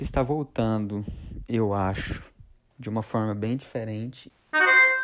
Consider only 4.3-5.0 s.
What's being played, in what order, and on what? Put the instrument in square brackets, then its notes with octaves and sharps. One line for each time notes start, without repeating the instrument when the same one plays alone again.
[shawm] D#4
F#4
C5